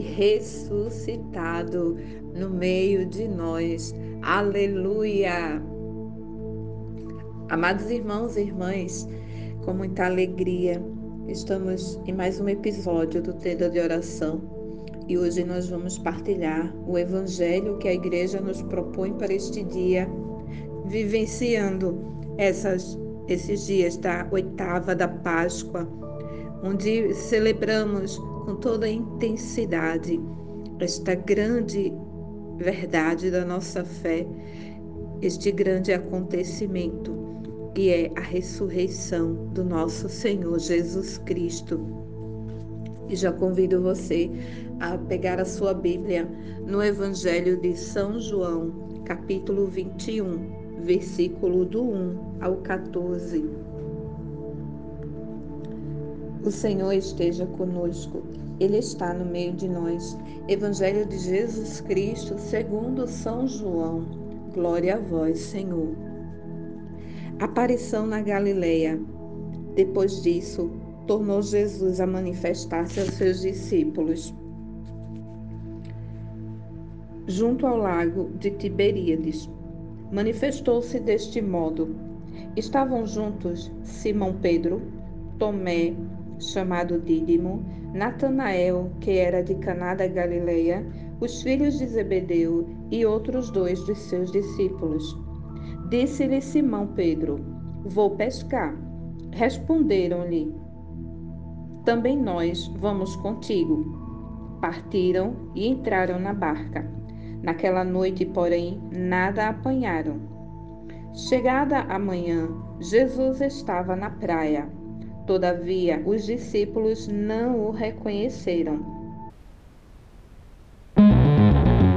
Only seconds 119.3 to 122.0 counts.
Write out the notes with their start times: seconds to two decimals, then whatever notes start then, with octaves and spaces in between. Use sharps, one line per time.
120.98 G#3
121.11 B1
121.25 D3
121.38 G#2
121.51 C#2
121.65 A#1
121.80 F#2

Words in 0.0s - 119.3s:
ressuscitado no meio de nós. Aleluia! Amados irmãos e irmãs, com muita alegria, estamos em mais um episódio do Tenda de Oração e hoje nós vamos partilhar o Evangelho que a Igreja nos propõe para este dia, vivenciando essas, esses dias da oitava da Páscoa, onde celebramos com toda a intensidade esta grande verdade da nossa fé, este grande acontecimento que é a ressurreição do nosso Senhor Jesus Cristo. E já convido você a pegar a sua Bíblia no Evangelho de São João, capítulo 21, versículo do 1 ao 14. O Senhor esteja conosco, Ele está no meio de nós. Evangelho de Jesus Cristo, segundo São João. Glória a vós, Senhor. Aparição na Galileia. Depois disso, tornou Jesus a manifestar-se aos seus discípulos. Junto ao lago de Tiberíades, manifestou-se deste modo. Estavam juntos Simão Pedro, Tomé, chamado Dídimo, Natanael, que era de Caná da Galileia, os filhos de Zebedeu e outros dois dos seus discípulos. Disse-lhe Simão Pedro: Vou pescar. Responderam-lhe: Também nós vamos contigo. Partiram e entraram na barca. Naquela noite, porém, nada apanharam. Chegada a manhã, Jesus estava na praia. Todavia, os discípulos não o reconheceram.